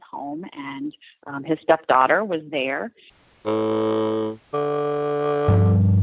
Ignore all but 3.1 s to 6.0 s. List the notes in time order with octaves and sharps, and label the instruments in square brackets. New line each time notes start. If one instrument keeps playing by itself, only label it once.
[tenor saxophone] A2
D3
[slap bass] G2 F3 G3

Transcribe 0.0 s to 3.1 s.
home and um, his stepdaughter was there.